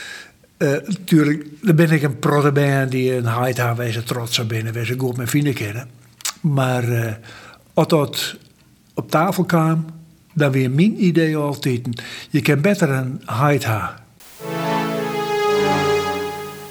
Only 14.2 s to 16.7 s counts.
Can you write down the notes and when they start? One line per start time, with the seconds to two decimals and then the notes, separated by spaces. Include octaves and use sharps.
14.38 C#3 E3 A3 A4
14.89 G#4
15.41 F#2 D3 G3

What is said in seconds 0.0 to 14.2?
Uh, natuurlijk, dan ben ik een protte die een heeft waar ze trots op binnen, ze goed met vrienden kennen. Maar uh, als dat op tafel kwam, dan weer mijn idee altijd. Je kan beter een huid hebben